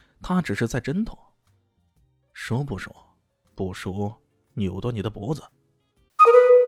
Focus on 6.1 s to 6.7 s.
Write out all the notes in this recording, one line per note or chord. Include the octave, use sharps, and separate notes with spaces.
D#6
A#4
B4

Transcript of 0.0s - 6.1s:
他只是在挣脱。说不说？不说，扭断你的脖子。